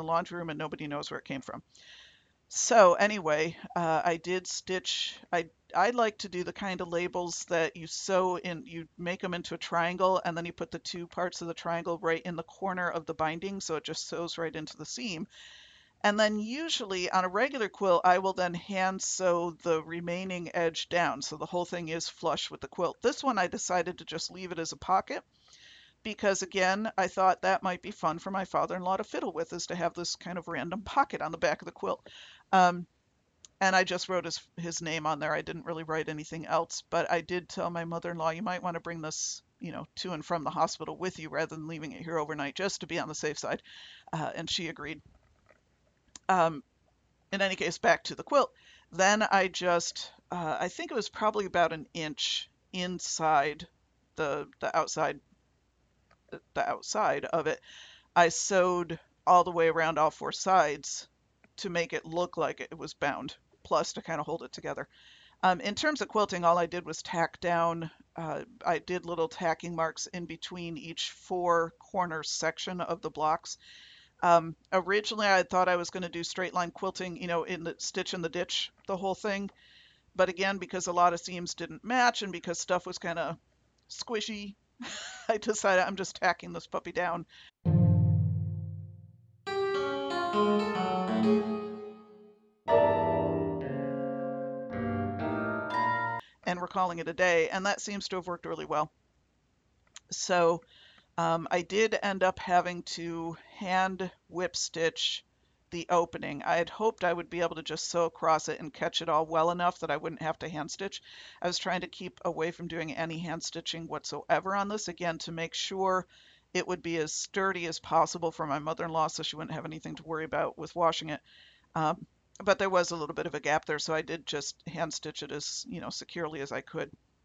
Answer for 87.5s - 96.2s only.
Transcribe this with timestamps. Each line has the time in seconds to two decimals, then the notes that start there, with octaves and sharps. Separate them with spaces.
87.65 G2 A#2 D#3 F3
89.47 G4
89.74 C#4
90.10 F4
90.33 G#3
90.59 A4
90.75 F#3
91.08 A2
91.23 G#4
92.68 E2 G2 A#4 D5 E5 A5 A#5
93.61 C#3 A#3 C5
94.70 B1 G2 A#3
95.19 A2 A3 D#4 G4 A#4
95.70 A#2 F5 A#5 B5